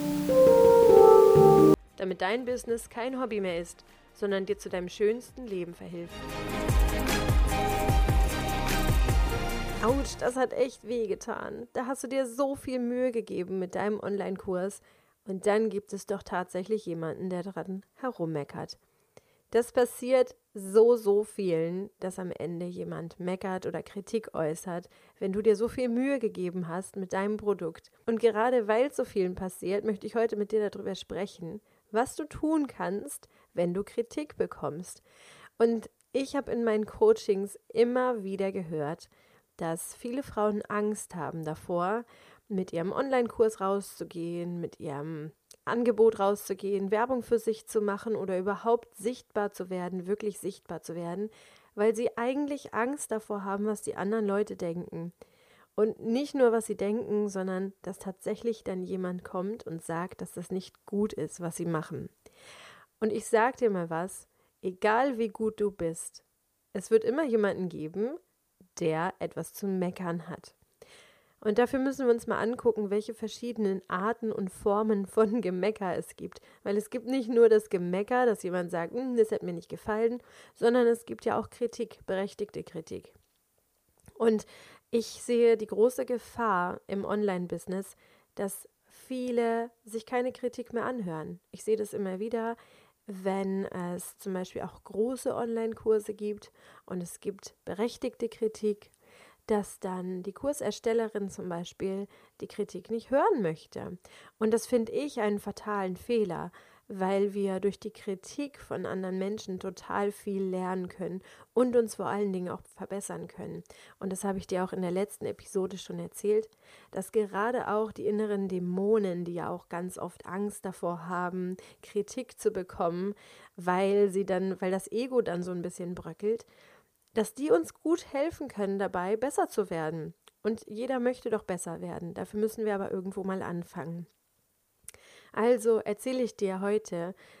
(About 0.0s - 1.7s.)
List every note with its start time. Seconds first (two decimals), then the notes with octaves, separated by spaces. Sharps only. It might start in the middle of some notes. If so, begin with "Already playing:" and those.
Already playing: D#3 F#3 D4
0.29 C5
0.47 A#4
0.64 A#4
0.83 A4
0.89 G4
0.97 A4
1.35 D#3 A3 G4
1.58 D#4